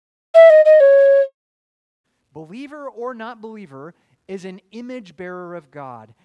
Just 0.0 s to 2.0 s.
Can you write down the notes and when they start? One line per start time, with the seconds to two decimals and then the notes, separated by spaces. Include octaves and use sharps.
0.34 E5
0.50 D#5
0.65 D#5
0.80 C#5